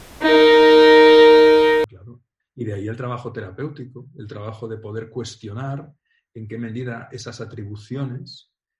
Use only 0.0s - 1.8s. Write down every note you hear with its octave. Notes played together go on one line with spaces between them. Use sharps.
D#4 A#4